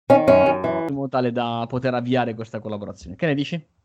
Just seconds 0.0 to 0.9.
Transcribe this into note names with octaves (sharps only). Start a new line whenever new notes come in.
D#3 C#4
F#2 C#4
F#2
E3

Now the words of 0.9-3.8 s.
in modo tale da poter avviare questa collaborazione. Che ne dici?